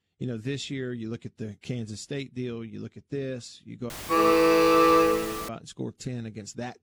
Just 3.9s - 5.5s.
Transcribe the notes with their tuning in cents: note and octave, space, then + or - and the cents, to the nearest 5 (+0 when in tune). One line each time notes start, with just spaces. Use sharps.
E3 -10 A3 -20 D6 +0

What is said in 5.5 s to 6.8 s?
out and score ten against that